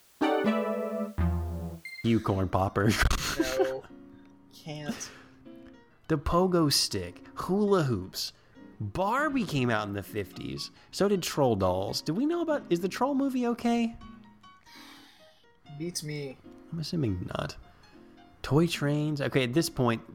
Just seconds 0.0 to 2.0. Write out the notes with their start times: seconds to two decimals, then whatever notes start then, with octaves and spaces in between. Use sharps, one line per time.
0.21 C#4 D#4 G4 A4 D5 F#5
0.44 G#3 A3 B4 D5 E5
1.18 E2 F3
1.85 C7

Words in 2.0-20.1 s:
you, corn popper. No. Can't. The pogo stick, hula hoops. Barbie came out in the 50s. So did Troll Dolls. Did we know about is the Troll movie okay? Beats me. I'm assuming not. Toy trains. Okay, at this point,